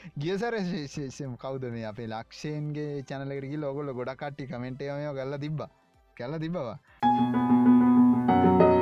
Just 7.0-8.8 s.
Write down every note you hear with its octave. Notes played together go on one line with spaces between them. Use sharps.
B2 G#5
B2
B3
B2
B3
B3
B2
B2
F#2 F#5
F#3
F#3 D#5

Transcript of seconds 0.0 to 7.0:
ගියසර ශේෂම් කවද මේ අපේ ලක්ෂයන්ගේ චැනලකරකි ලොගොල ගොඩක්ටි කමෙන්ටයමය කල්ල තිබ්බ. කැල්ල තිබවා